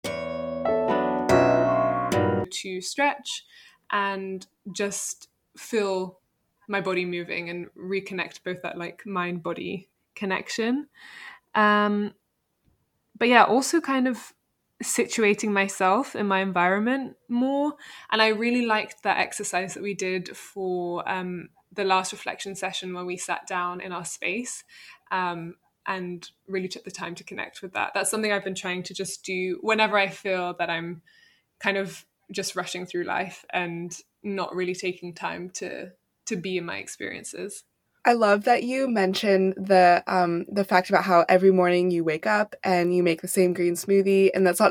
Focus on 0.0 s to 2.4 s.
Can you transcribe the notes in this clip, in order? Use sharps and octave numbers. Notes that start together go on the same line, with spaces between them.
E2 C#5
A4 E5 A5
F#3 B3 D4
B1 C#4 F4 F#4 B4 D#5 E5
F5 C6 C#6
G2 A#2 F#3 D#4 A#4 B5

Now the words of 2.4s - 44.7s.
to stretch and just feel my body moving and reconnect both that like mind body connection. Um, but yeah, also kind of situating myself in my environment more. And I really liked that exercise that we did for um, the last reflection session where we sat down in our space um, and really took the time to connect with that. That's something I've been trying to just do whenever I feel that I'm kind of just rushing through life and not really taking time to to be in my experiences. I love that you mentioned the um, the fact about how every morning you wake up and you make the same green smoothie, and that's not